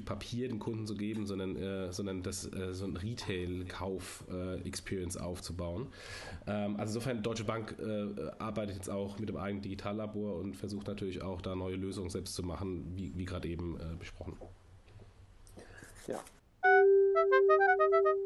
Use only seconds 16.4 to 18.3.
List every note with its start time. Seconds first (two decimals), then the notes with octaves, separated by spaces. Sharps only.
16.64 G4 F#5
17.16 E5
17.32 C5
17.50 D#5
17.60 G5
17.67 F#5
17.80 D#5
17.93 E5
18.05 D#5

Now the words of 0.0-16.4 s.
Papier den Kunden zu geben, sondern, äh, sondern das, äh, so ein Retail-Kauf-Experience äh, aufzubauen. Ähm, also insofern, Deutsche Bank arbeitet jetzt auch mit dem eigenen Digitallabor und versucht natürlich auch da neue Lösungen selbst zu machen, wie, wie gerade eben besprochen. Ja,